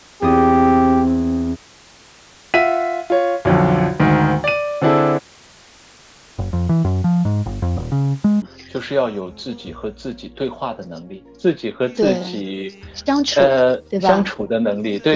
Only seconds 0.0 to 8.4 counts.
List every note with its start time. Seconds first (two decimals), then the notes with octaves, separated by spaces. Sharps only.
0.22 E2 C4 F4 G4 D#6
2.54 F4 E5 F#5 B6 D#7
3.10 F4 C#5
3.45 B1 F2 D3
4.00 D2 G#2 D#3
4.44 D5 D#7
4.82 D3 C4 D4 E4 G#4 A4
6.39 F#1
6.53 F2
6.69 E3
6.85 F#2
7.04 F3
7.25 G#2
7.46 G1
7.62 F2
7.76 D#1
7.92 C#3
8.24 G#3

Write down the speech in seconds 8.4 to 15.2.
就是要有自己和自己对话的能力，自己和自己相处，呃，对吧？相处的能力，对。